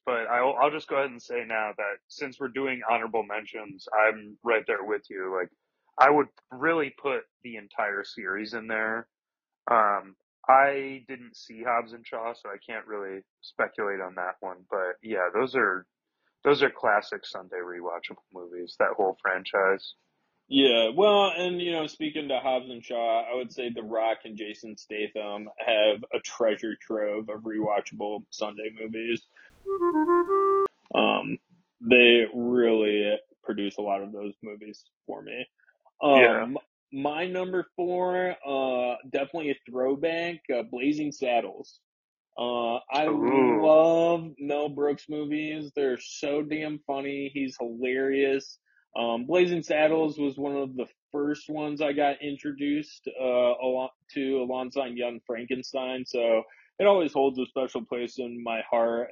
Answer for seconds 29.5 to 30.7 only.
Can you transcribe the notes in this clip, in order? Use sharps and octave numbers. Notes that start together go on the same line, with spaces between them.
G4
F4
D#4
F4
G4